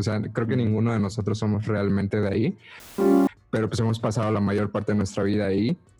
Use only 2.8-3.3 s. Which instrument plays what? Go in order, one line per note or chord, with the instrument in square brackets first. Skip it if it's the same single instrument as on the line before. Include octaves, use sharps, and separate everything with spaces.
[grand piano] G3 C#4 F4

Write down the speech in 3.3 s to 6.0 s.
pero pues hemos pasado la mayor parte de nuestra vida ahí.